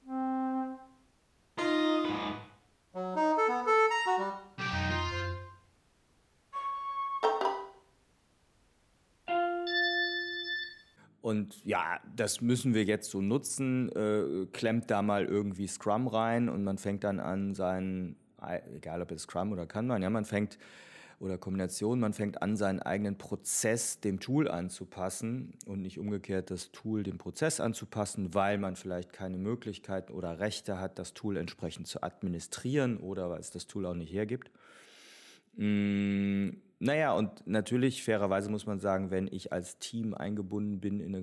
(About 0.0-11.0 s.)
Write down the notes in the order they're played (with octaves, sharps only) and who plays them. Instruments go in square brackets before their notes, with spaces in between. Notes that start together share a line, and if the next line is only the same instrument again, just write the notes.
[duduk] C4
[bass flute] D#4 [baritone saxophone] F4 [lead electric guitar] D#5
[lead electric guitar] G#2 B4
[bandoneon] F#3
D#4
A4
B3
A4
A#5
F#4
G3
[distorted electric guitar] B1 G5 [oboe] G4
[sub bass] F2 [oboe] D#4
[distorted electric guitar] F4
[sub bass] F#2 [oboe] C5
[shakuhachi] C#6
[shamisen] A4 G5 A#5
G4 B5
[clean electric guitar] F4 F5
[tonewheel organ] A6